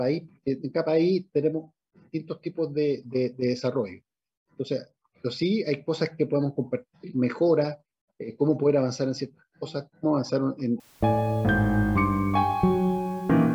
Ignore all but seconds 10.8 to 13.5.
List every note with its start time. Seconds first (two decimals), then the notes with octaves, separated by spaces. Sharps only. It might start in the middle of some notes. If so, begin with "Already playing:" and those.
11.02 A2 D5 G#5
11.45 G#1 G6
11.96 G2 C6 D6 C#7
12.34 G5 G#5 C#6
12.63 F#3
13.29 A#2 D#3 E3 C#4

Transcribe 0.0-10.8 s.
país. En cada país tenemos distintos tipos de, de, desarrollo. Entonces, pero sí hay cosas que podemos compartir, mejoras, eh, cómo poder avanzar en ciertas cosas, cómo avanzar en,